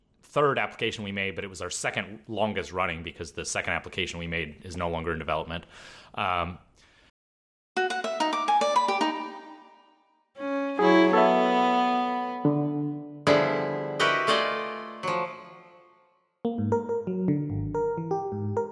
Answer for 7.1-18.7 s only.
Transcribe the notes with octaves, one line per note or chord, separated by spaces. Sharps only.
F#4
F#5
E5
D#4
D6
G#5
D5
B5
G4
D#4
C#4
F#3 E4 G#4 C#5
B3 A4 C#5 E5
D3
D3 F3 G3 B3 E4 G#4
E4 F#4 G4 A#4 B4 D#5
A3 F4 D5 D#5 G#5
F3 F#3
A#3
G#2
A#4
A#4
F#3
D3
G#1
A#4
E3
G4
G#2
A#4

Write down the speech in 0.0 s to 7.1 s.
third application we made, but it was our second longest running because the second application we made is no longer in development. Um,